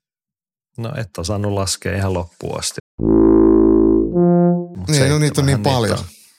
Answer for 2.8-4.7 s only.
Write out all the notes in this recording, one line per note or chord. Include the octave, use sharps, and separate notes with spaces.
A1
F3